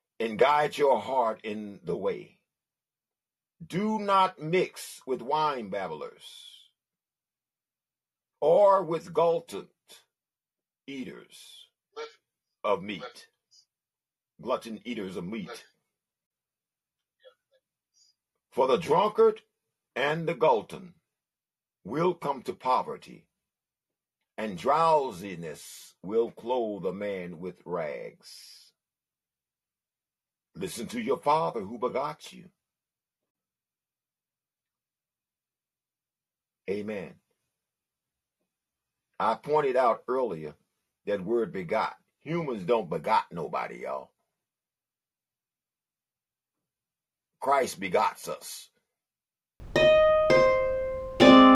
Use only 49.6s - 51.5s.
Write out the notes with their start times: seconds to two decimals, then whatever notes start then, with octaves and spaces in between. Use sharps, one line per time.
49.76 D#5
50.30 C5
51.20 G#3 C4 D5